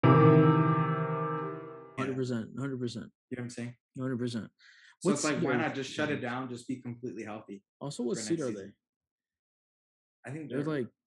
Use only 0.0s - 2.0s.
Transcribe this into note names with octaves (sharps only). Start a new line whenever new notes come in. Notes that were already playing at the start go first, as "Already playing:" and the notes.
C3 D#3 E3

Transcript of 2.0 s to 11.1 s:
hundred percent, hundred percent, You know what I'm saying? hundred percent. So What's it's like, why not just shut it down? Just be completely healthy. Also, what seed are season. they? I think They're they're like,